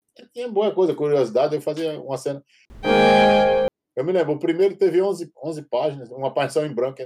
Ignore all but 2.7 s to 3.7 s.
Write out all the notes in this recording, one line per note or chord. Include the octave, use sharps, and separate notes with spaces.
D#3 G#3 A#3 C5 G5 G#5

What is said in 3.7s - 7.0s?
Eu me lembro, o primeiro teve 11, 11 páginas, uma página só em branco, que